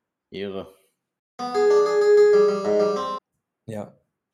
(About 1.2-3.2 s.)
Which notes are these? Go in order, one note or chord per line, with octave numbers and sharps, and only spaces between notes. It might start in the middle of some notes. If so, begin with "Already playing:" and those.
B3
G#4
D4
G#4
G#4
G#4
G3
G3
G#2
G3
C4